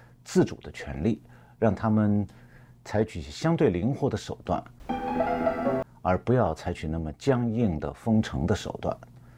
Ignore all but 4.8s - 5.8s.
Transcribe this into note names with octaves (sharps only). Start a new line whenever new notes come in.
E2 G5
G#5
E2 E5
F5
E2
E5
C3 C#5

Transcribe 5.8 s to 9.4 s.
而不要采取那么僵硬的封城的手段。